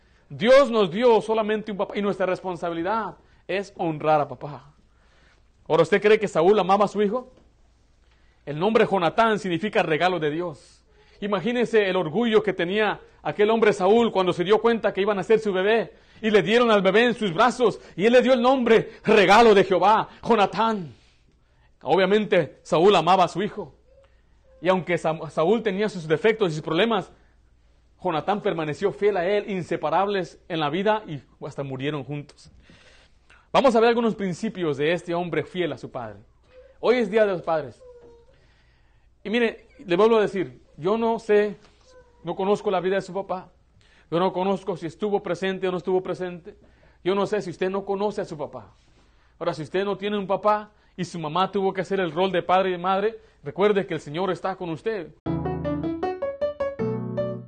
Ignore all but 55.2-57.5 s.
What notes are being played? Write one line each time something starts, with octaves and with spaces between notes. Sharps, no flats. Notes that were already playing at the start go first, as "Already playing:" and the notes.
E2 C#3 E3 E4
F#4
D4
E4
F#4
C#5
D5
C#5
B2 F#3 A3 A4
D5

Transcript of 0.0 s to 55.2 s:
Dios nos dio solamente un papá y nuestra responsabilidad es honrar a papá. Ahora, ¿usted cree que Saúl amaba a su hijo? El nombre Jonatán significa regalo de Dios. Imagínese el orgullo que tenía aquel hombre Saúl cuando se dio cuenta que iban a ser su bebé y le dieron al bebé en sus brazos y él le dio el nombre regalo de Jehová, Jonatán. Obviamente Saúl amaba a su hijo. Y aunque Sa- Saúl tenía sus defectos y sus problemas, Jonatán permaneció fiel a él, inseparables en la vida y hasta murieron juntos. Vamos a ver algunos principios de este hombre fiel a su padre. Hoy es Día de los Padres. Y mire, le vuelvo a decir, yo no sé, no conozco la vida de su papá. Yo no conozco si estuvo presente o no estuvo presente. Yo no sé si usted no conoce a su papá. Ahora, si usted no tiene un papá y su mamá tuvo que hacer el rol de padre y madre, recuerde que el Señor está con usted.